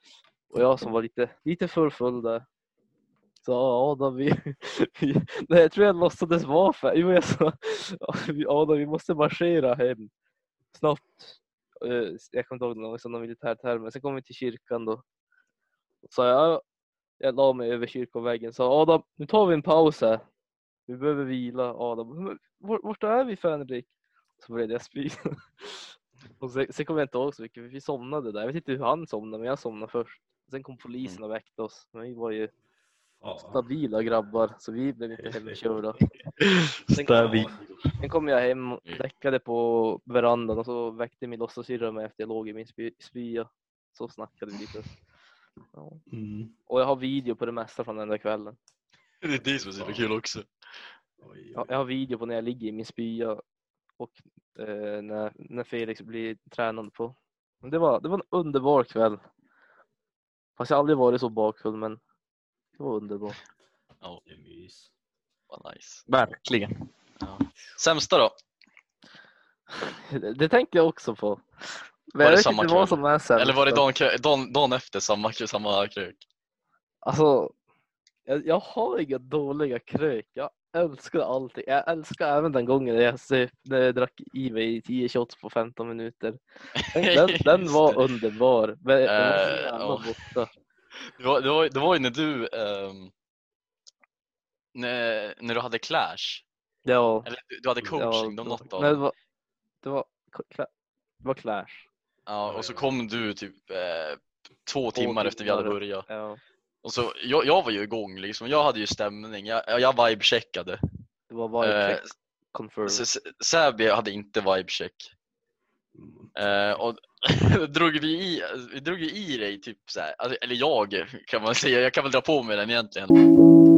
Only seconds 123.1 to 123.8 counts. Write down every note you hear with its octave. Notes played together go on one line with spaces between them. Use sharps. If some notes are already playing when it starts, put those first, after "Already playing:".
Already playing: E3 C#4 E4
E3 C#4 E4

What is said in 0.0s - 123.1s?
Och jag som var lite, lite för full där. Så "Ja, Adam, vi, vi, nej, jag tror jag låtsades vara fan. Jo, jag sa "Ja, vi- Adam, vi måste marschera hem snabbt. Eh, Jag kommer inte ihåg någon sån militärterm, men sen kom vi till kyrkan då. Så sa jag, "Ja." jag la mig över kyrkoväggen sa Adam, nu tar vi en paus här. Vi behöver vila. Adam, "Men vart, vart är vi Fänrik? Så började jag spy. Och sen, sen kommer jag inte ihåg så mycket, för vi somnade där. Jag vet inte hur han somnade, men jag somnade först. Sen kom polisen och väckte oss. Men vi var ju Ja. stabila grabbar, så vi blev inte heller körda. Sen Stabil. kom, sen kom jag hem och däckade på verandan och så väckte min låtsassyrra mig efter jag låg i min spy, spya. Så snackade vi lite. Ja. Mm. Och jag har video på det mesta från den där kvällen. Det är det som är så kul också. Oj, Jag, har video på när jag ligger i min spya och eh, när, när Felix blir tränad på. Men Det var, det var en underbar kväll. Fast jag har aldrig varit så bakfull men det var underbart. Ja, Det är mys. vad nice. Verkligen. Ja. Sämsta då? Det, det tänkte jag också på. Men Var det samma inte vad kväll? som är sämst. Eller var det dagen, dagen, dagen efter samma, samma krök? Alltså, jag, jag har inga dåliga krök. Jag älskar allting. Jag älskar även den gången när jag, när jag drack i mig 10 shots på 15 minuter. Den, den var det. underbar. Men den var så Eh, jävla ja. borta. Det var, det, var, det var ju när du ehm, när, när du hade Clash, Ja, eller du, du hade coaching, ja, då något av det var, det var, det var Clash. Ja, och så kom du typ eh, två timmar efter vi hade börjat. Ja, Och så, jag, jag var ju igång liksom, jag hade ju stämning, jag, jag vibe-checkade. det var vibe Eh, confirmed. Säby hade inte vibe-check. Mm. Eh, och drog vi, i, vi drog ju i dig, typ så här, alltså, eller jag kan man säga, jag kan väl dra på mig den egentligen.